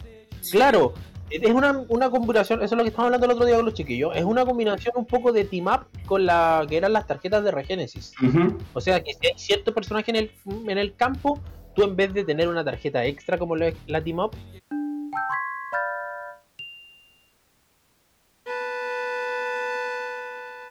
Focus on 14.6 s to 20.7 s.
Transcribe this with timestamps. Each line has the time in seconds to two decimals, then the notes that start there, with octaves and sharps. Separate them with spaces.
14.71 D4
15.13 G5 A5 E6 G6
15.29 C6 C#6 G#6 B6
15.72 D5 F5 B5 F6 G6 A6
16.59 F7
18.47 B4 A5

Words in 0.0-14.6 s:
Claro, es una, una combinación, eso es lo que estábamos hablando el otro día con los chiquillos, es una combinación un poco de team up con la que eran las tarjetas de Regenesis. Ujú. O sea que si hay cierto personaje en el, en el campo, tú en vez de tener una tarjeta extra como la, la team up,